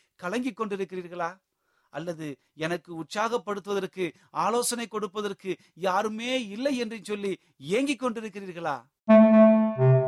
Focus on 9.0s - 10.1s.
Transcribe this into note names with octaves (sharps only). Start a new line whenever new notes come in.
A3
A3
C3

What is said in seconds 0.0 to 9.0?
கலங்கிக் கொண்டிருக்கிறீர்களா? அல்லது எனக்கு உற்சாகப்படுத்துவதற்கு ஆலோசனை கொடுப்பதற்கு யாருமே இல்லை என்று சொல்லி ஏங்கிக் கொண்டிருக்கிறீர்களா?